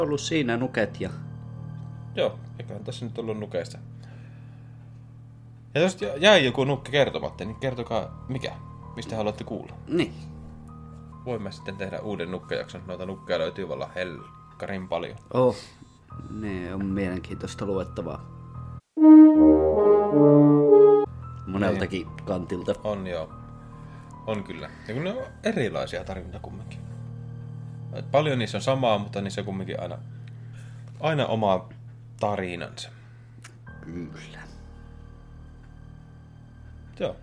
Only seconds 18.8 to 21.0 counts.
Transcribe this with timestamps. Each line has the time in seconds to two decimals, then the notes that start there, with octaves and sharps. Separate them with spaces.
18.98 D#4
19.36 D#2
19.73 G#3
20.12 D3
20.69 G#4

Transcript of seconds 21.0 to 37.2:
Moneltakin kantilta. On joo. On kyllä. Ja kun ne on erilaisia tarinoita kumminkin. Et Paljon niissä on samaa, mutta niissä on kumminkin aina, aina oma tarinansa. Kyllä. Joo,